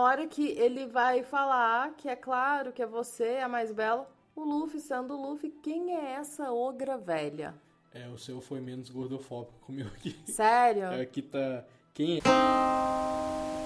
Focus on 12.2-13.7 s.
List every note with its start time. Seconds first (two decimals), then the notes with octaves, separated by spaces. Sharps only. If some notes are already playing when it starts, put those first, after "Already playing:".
12.25 C4 D#4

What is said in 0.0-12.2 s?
hora que ele vai falar que é claro que é você a mais bela, o Luffy, sendo o Luffy, quem é essa ogra velha? É, o seu foi menos gordofóbico comigo aqui. Sério? É, aqui tá. Quem